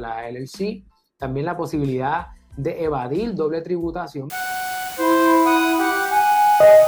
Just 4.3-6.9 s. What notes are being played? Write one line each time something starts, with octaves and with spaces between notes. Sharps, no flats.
F#5
E4 C5
F#5 D#6
G4 F#5
F#5 G#5
D#5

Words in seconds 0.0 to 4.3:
la LLC. También la posibilidad de evadir doble tributación